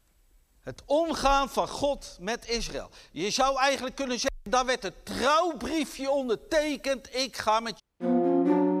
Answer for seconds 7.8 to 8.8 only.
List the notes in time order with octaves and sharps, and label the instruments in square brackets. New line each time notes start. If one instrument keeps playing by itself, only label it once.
[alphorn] F3 [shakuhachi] B3
[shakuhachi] C#4
[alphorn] F#3 [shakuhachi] D4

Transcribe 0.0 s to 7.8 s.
Het omgaan van God met Israël. Je zou eigenlijk kunnen zeggen, daar werd het trouwbriefje ondertekend. Ik ga met